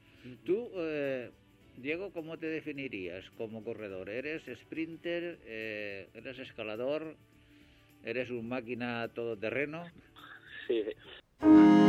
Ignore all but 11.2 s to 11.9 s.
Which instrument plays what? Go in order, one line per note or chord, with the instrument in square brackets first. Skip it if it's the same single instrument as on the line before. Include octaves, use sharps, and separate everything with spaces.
[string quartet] C3 F3 G#3 F4 G#4 [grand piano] D#4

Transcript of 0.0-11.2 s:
Tú, eh, Diego, ¿cómo te definirías como corredor? ¿Eres sprinter? Eh, ¿Eres escalador? ¿Eres un máquina todoterreno? Sí,